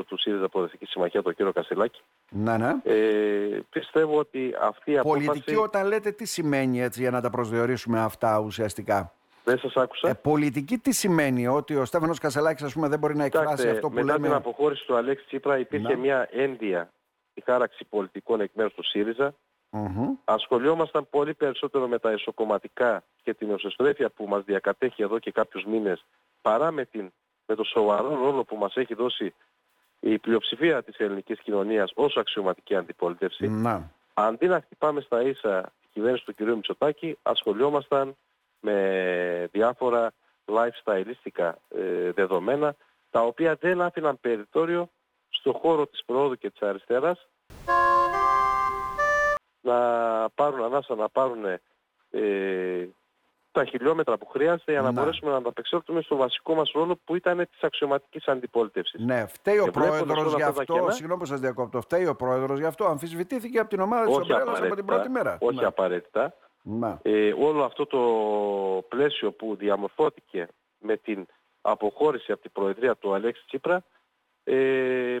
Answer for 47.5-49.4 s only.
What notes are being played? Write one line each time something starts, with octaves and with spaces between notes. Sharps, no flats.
F4 C#5
G4 C6
D5